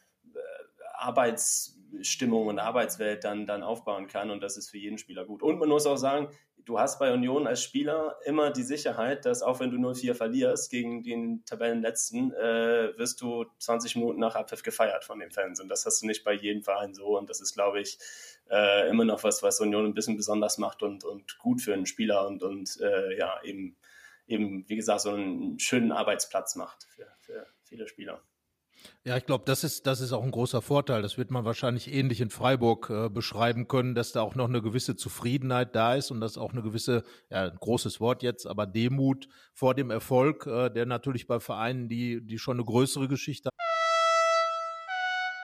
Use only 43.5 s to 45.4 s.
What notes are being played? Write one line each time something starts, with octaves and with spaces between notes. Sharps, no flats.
E5
F#5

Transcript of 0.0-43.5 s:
äh, Arbeitsstimmung und Arbeitswelt dann, dann aufbauen kann. Und das ist für jeden Spieler gut. Und man muss auch sagen, du hast bei Union als Spieler immer die Sicherheit, dass auch wenn du 0-4 verlierst gegen den Tabellenletzten, äh, wirst du 20 Minuten nach Abpfiff gefeiert von den Fans. Und das hast du nicht bei jedem Verein so. Und das ist, glaube ich, äh, immer noch was, was Union ein bisschen besonders macht und, und gut für einen Spieler und, und äh, ja, eben eben, wie gesagt, so einen schönen Arbeitsplatz macht für, für viele Spieler. Ja, ich glaube, das ist, das ist auch ein großer Vorteil. Das wird man wahrscheinlich ähnlich in Freiburg äh, beschreiben können, dass da auch noch eine gewisse Zufriedenheit da ist und dass auch eine gewisse, ja, ein großes Wort jetzt, aber Demut vor dem Erfolg, äh, der natürlich bei Vereinen, die, die schon eine größere Geschichte